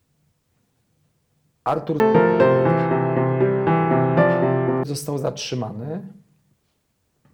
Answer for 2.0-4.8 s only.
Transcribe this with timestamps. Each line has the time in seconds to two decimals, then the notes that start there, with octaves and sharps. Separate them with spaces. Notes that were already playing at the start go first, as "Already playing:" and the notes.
Already playing: C3 A3 C4 A4
2.14 F3 A#4
2.40 C3 C5
2.65 E3
2.91 C3
3.16 C3
3.40 G3
3.67 E3
3.91 C3
4.17 F3 D5
4.42 C3
4.68 C3